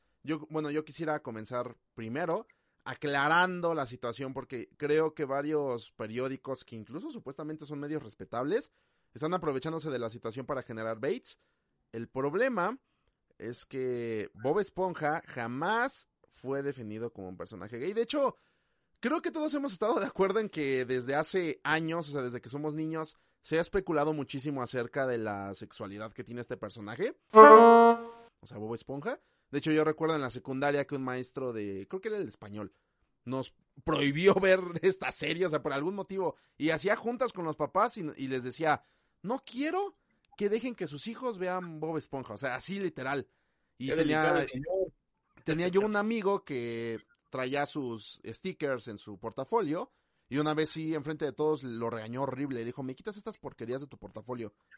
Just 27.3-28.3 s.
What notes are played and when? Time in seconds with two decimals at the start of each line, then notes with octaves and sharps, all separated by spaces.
27.36 A3
27.42 D4
27.49 A3
27.55 A#3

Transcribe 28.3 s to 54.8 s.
o sea, Bob Esponja. De hecho, yo recuerdo en la secundaria que un maestro de, creo que era el español, nos prohibió ver esta serie, o sea, por algún motivo, y hacía juntas con los papás y, y les decía, no quiero que dejen que sus hijos vean Bob Esponja, o sea, así literal. Y Qué tenía, tenía yo un amigo que traía sus stickers en su portafolio y una vez sí, enfrente de todos, lo regañó horrible. Le dijo, me quitas estas porquerías de tu portafolio.